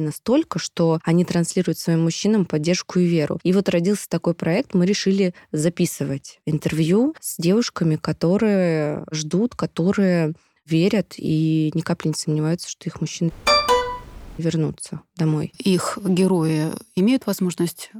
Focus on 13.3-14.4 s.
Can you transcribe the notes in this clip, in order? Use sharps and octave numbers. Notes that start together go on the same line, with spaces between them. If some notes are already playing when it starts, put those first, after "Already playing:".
D5 D6
B4 B5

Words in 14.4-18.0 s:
вернутся домой. Их герои имеют возможность